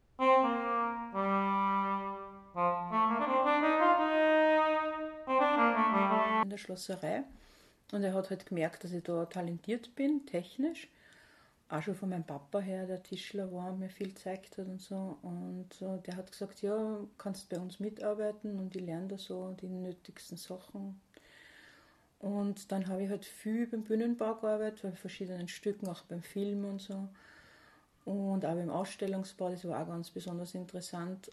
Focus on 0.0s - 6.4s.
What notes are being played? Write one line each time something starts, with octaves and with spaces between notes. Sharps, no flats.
C4
A#3
G3
F3
A3
A#3
D4
C4
D4
D#4
F4
D#4
C4
D4
A#3
A3
G3
A3